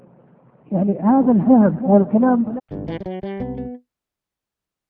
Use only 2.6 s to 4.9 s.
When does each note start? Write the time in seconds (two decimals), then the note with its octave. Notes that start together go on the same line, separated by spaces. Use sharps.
2.71 A1 G2 D3
2.88 E3
3.00 G3
3.06 F#3
3.23 G3
3.40 C2 C3 B3
3.58 B3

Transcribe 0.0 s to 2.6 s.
يعني هذا الفهم والكلام